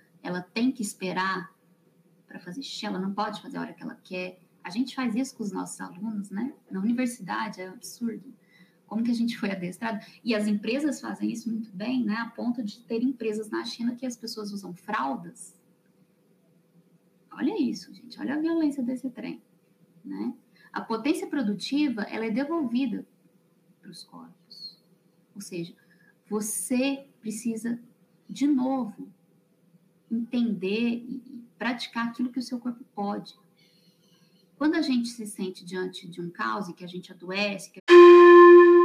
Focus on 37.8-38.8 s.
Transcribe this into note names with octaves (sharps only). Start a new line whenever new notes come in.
F4